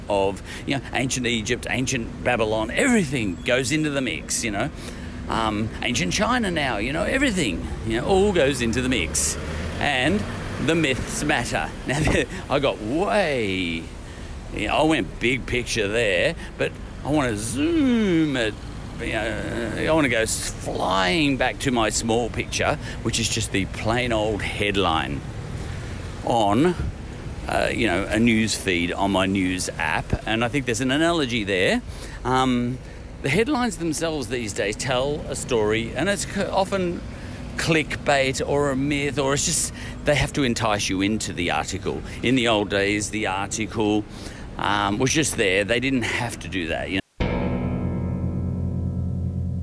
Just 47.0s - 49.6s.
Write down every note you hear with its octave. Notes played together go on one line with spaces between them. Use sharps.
F1 B1 E2 A#2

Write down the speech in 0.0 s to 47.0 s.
of, you know, ancient Egypt, ancient Babylon, everything goes into the mix, you know. Um, ancient China now, you know, everything, you know, all goes into the mix and the myths matter. Now, I got way, you know, I went big picture there, but I want to zoom it. You know, I want to go flying back to my small picture, which is just the plain old headline on, uh, you know, a news feed on my news app. And I think there's an analogy there. Um, the headlines themselves these days tell a story, and it's often clickbait or a myth, or it's just they have to entice you into the article. In the old days, the article um, was just there. They didn't have to do that, you